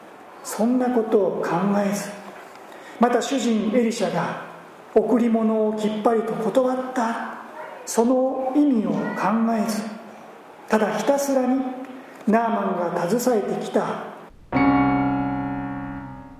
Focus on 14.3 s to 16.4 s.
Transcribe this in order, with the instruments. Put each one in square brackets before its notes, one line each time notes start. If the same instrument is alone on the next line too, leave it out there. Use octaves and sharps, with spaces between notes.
[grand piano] C2 C#4 C#7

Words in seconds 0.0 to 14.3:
そんなことを考えずまた主人エリシャが贈り物をきっぱりと断った。その意味を考えずただひたすらにナーマンが携えてきた